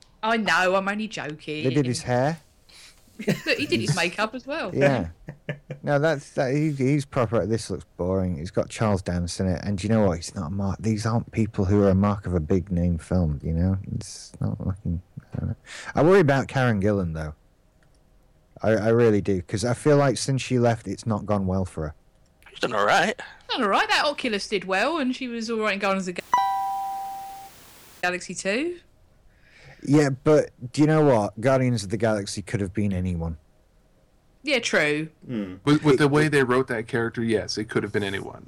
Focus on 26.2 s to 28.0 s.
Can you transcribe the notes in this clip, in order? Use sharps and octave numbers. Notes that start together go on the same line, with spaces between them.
G5 B5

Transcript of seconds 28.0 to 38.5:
Galaxy too. Yeah, but do you know what? Guardians of the Galaxy could have been anyone. Yeah, true. With, with the way they wrote that character, yes, it could have been anyone.